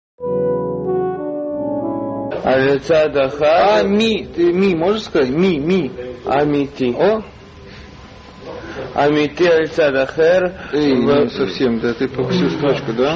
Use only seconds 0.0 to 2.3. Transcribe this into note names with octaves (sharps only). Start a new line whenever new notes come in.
E2 C#3 F#3 B4
F#4
D4
B1 A2 G#3 C#4
E4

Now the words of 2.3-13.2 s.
Авицадаха. А, ми. Ты ми, можешь сказать? Ми, ми. Амити. О, Амити альца дахер. Эй, не совсем, да, ты по всю строчку, да?